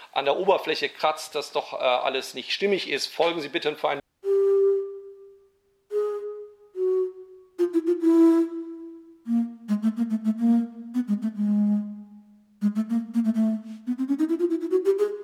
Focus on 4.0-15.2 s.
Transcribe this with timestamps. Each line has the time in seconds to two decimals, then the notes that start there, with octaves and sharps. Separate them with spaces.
4.24 G4
5.92 G#4
6.75 F#4
7.59 F4
7.73 E4
7.87 F4
8.01 E4
9.27 A#3
9.69 G#3
9.83 A3
9.97 A#3
10.10 A3
10.25 A3
10.39 A#3
10.95 B3
11.08 G#3
11.22 A3
11.36 G#3
12.62 G#3
12.75 A3
12.90 A#3
13.14 A#3
13.25 A3
13.35 A3
13.87 B3
13.98 C4
14.08 C#4
14.19 D#4
14.29 E4
14.39 F4
14.50 E4
14.61 E4
14.71 F#4
14.85 G4
14.99 G#4